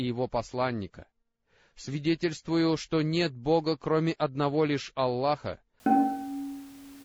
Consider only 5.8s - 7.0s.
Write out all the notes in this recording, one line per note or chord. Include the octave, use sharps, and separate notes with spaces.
C#4